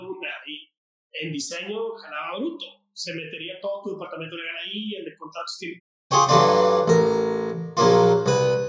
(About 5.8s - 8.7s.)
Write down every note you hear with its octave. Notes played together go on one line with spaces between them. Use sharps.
F4 G4 G#4 C#5 G5
G2 E3 F#3 A3 D4 F4
A1 A#4
A#1 F#3 A#3 F4
C2 B4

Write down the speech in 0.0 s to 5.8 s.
en una y en diseño jalaba bruto. Se metería todo tu departamento legal ahí, el de contratos tiene